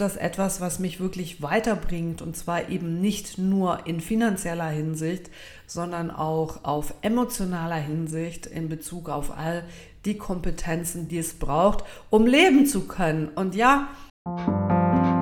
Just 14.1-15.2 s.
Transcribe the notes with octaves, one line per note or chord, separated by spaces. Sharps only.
F3
G2
F3
C4